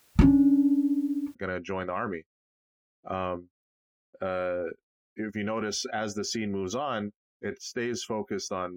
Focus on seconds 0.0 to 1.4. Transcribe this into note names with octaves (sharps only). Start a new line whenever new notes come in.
C#4 D4